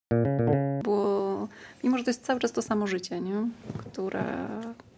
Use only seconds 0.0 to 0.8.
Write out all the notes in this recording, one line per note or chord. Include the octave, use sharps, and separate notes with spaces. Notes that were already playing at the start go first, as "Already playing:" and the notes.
A#2
C#3
A#2
D3
C#3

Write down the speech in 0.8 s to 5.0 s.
Było, mimo, że to jest cały czas to samo życie, nie? Które,